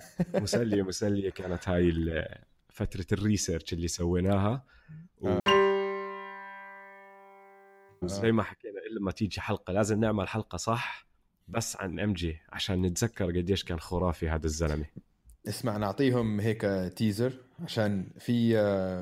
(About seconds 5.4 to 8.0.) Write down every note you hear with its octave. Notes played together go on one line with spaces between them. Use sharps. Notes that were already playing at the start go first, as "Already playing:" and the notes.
G3 C6 F7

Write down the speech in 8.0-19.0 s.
وزي ما حكينا إلا ما تيجي حلقة لازم نعمل حلقة صح. بس عن MJ عشان نتذكر قديش كان خرافي هذا الزلمة. اسمع نعطيهم هيك teaser عشان في